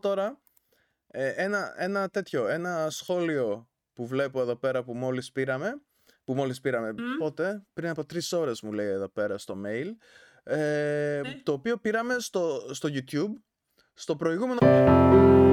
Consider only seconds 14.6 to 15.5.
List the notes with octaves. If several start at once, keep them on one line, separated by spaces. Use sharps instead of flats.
C3 D5
F2
G3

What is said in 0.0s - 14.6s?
τώρα ε, ένα, ένα τέτοιο, ένα σχόλιο που βλέπω εδώ πέρα που μόλις πήραμε, που μόλις πήραμε πότε, πριν από τρεις ώρες μου λέει εδώ πέρα στο mail, ε, Ναι. το οποίο πήραμε στο, στο YouTube, στο προηγούμενο